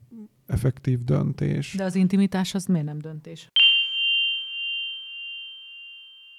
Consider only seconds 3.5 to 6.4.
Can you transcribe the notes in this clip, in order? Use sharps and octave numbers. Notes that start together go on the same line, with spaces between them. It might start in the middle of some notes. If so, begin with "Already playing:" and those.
F7 G7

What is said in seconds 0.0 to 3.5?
effektív döntés. De az intimitás az miért nem döntés?